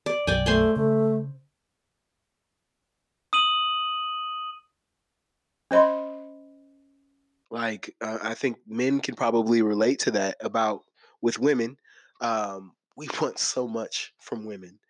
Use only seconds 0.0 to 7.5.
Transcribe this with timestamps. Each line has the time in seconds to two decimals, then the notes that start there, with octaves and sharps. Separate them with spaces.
0.06 D5
0.27 B1 F#2 D5 G5 G#5
0.46 A3 C5 G#5 C6
0.76 C#3 A3
3.33 D#6 D#7 F#7
5.71 C#4 C5 D#5 B5 C6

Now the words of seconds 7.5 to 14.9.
like uh, I think men can probably relate to that about with women. Um, we want so much from women.